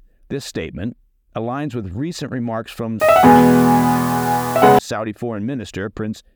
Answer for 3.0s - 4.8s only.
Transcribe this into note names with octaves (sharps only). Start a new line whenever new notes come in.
D#5
E5
F#5
E2 B2 G#3 B3 G#5
E5
C#3 G#3 B3 F#5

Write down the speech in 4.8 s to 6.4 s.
Saudi Foreign Minister Prince